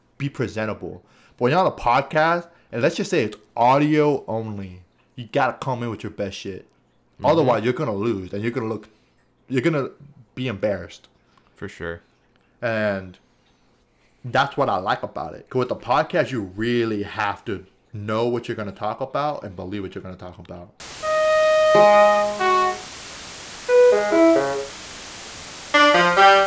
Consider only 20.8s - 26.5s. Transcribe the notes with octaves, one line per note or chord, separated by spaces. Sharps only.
D#5
G#3
F#4
B4
G#3
E4
C#3
D4
F3
G3